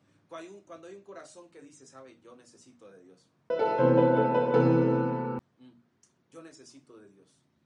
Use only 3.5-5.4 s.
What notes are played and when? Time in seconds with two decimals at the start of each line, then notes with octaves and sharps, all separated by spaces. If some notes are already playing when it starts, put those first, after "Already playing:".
Already playing: B4 E5
3.59 A4
3.78 C3 E3 B3 C5
3.97 B4
4.16 A4
4.34 B4
4.53 C3 E3 B3 A4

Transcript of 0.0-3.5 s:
Cuando hay un, corazón que dice, sabe, yo necesito de Dios.